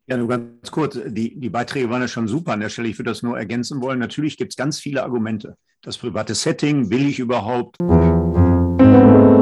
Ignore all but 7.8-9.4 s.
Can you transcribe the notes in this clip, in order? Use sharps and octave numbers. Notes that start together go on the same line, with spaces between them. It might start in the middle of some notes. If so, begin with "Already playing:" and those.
Already playing: F3
E2
F2
G#2 C4
B3
A3
G#3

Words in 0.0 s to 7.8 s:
Ja, nur ganz kurz. Die, die Beiträge waren ja schon super an der Stelle. Ich würde das nur ergänzen wollen. Natürlich gibt es ganz viele Argumente. Das private Setting, will ich überhaupt?